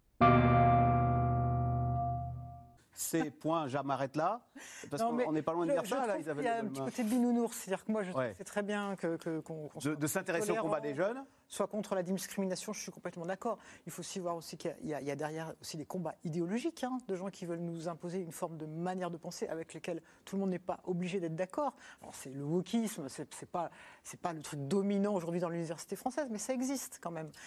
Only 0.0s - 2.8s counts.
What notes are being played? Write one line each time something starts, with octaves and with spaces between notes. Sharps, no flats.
D#2 B2 F5 D6